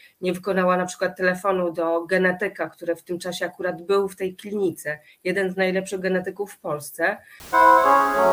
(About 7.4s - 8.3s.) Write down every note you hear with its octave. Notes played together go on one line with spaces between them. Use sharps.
E4 C5 F#5
C#4 G#4 C#5
F#3 A3 C#4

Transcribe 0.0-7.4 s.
nie wykonała na przykład telefonu do genetyka, który w tym czasie akurat był w tej klinice. Jeden z najlepszych genetyków w Polsce,